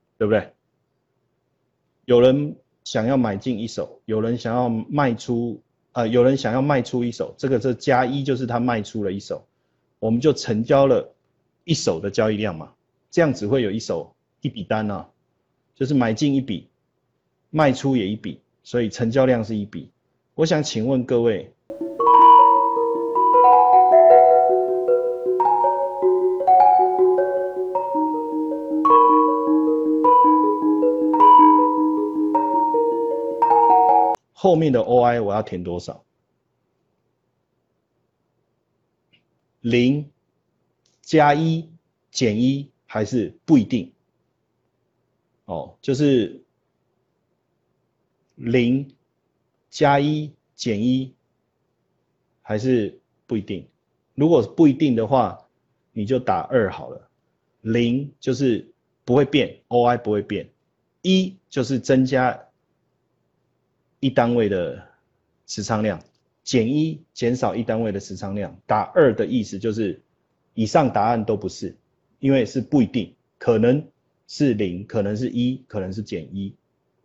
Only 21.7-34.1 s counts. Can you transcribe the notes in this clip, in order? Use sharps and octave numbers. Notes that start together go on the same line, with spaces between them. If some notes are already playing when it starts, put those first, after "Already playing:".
Already playing: E4 C#5
E4
A#4 C#6
B5
A#5
E4 B5
C#5
E4
A#4
E4
F#4 B5
B4 B5
F#5
B4 G#5
F#4 F#5
F#4 E5
B4 F#5
B4
F#4
F#4
B4
B4
F#4
A#5
F#4 G#5
C#5
C#5
F#4
F#4
C#5
F#5
C#5 G#5
F#4
F#4
C#5
C#5
F#4
C#5 A#5
D#4
A#4
D#4
C#5
D#4
C#6
A#4 B5
D#4
C#5
D#4
A#4
D#4
B4 B5
D#4
G#4
D#4
B4
D#4
A#5
G#4 B5
D#4
B4
D#4
G#4
D#4
C#5 A#5
E4
A#4
E4
C#5
E4
A#5
A#4 G#5
E4 F#5
C#5 G#5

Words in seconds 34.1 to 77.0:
后面的 OI 我要填多少？零加一减一还是不一定？哦，就是零加一减一还是不一定。如果不一定的话，你就打二好了。零就是 不会变，OI 不会变，一就是增加一单位的持仓量，减一减少一单位的持仓量，打二的意思就是以上答案都不是，因为是不一定，可能是零，可能是一，可能是减一。